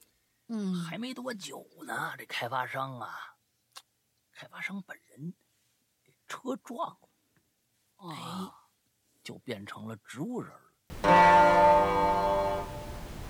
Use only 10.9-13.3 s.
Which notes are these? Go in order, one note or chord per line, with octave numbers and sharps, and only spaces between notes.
G2 F3